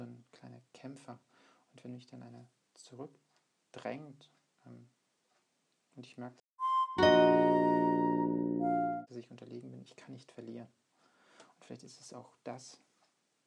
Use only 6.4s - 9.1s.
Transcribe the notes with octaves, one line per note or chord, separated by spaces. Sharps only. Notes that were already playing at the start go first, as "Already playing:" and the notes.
C6
A#1 F#4 D#5 A#5
F5